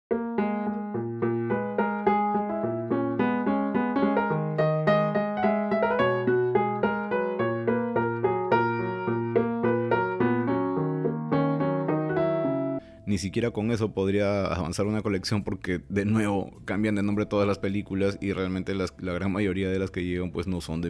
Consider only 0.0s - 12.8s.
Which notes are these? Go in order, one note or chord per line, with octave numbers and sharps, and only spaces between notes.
A#3
G#3
G#3
A#2
A#2
G#3 B4
G#3 A#4
G#3 G#4
G#3
E4
A#2
A#2 C#4
G#3 B3
G#3 C#4
G#3 B3
C#4
G#3
A#4
D#3
D#3 D#5
G#3 D#5
G#3 D#5
F#5
G#3 E5
G#3 E5
A#4
B4
B2 C#5
B2 F#4
G#3 G#4
G#3 A#4
F#3 B4
A#2 C#5
A#3 B4
A#2 A#4
F#3 G#4
A#2 A#4
F#3
A#2
A#3
A#2 B4
F#3 A#4
A#2 B3
F#3 C#4
D#3
A#3
D#3 C#4
F#3 C#4
D#3 D#4
F#4
F#3 E4
C#3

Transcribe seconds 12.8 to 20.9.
ni siquiera con eso podría avanzar una colección porque de nuevo cambian de nombre todas las películas y realmente la gran mayoría de las que llegan pues no son de